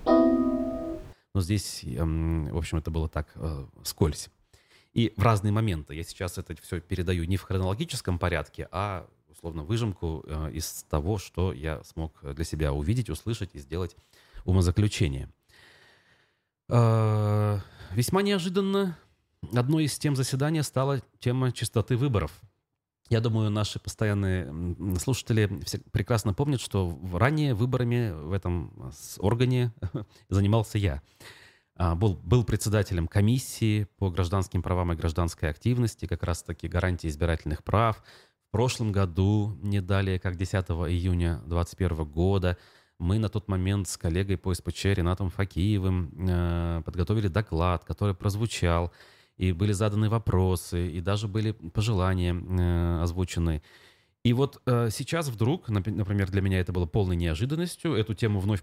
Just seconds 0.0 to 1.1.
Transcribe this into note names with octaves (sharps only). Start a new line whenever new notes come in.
B3 C4 E4 F#4 D#5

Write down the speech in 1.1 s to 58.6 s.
Но здесь, эм, в общем, это было так э, скользь. И в разные моменты. Я сейчас это все передаю не в хронологическом порядке, а условно выжимку э, из того, что я смог для себя увидеть, услышать и сделать умозаключение. Весьма неожиданно одной из тем заседания стала тема чистоты выборов– я думаю, наши постоянные слушатели прекрасно помнят, что ранее выборами в этом органе занимался я. А, был, был председателем комиссии по гражданским правам и гражданской активности, как раз-таки гарантии избирательных прав. В прошлом году, не далее, как 10 июня 2021 года, мы на тот момент с коллегой по СПЧ Ренатом Факиевым э, подготовили доклад, который прозвучал и были заданы вопросы, и даже были пожелания э, озвучены. И вот э, сейчас вдруг, например, для меня это было полной неожиданностью, эту тему вновь